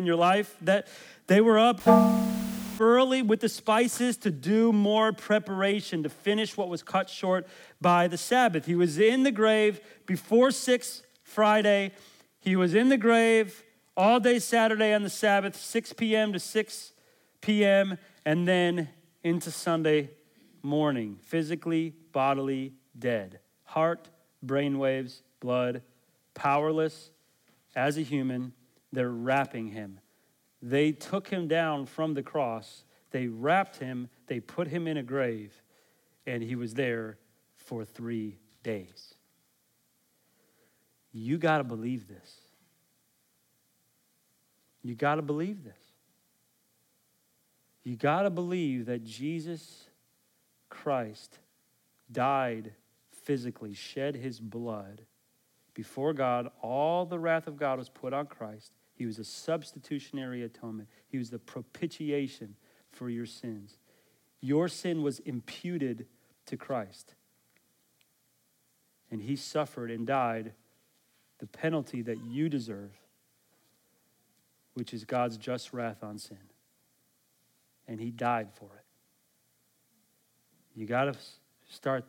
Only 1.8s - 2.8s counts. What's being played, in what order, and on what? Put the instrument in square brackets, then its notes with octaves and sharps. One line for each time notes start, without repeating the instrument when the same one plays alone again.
[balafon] G3 A#3 A#4 E5 A5 D6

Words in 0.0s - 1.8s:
your life. That they were up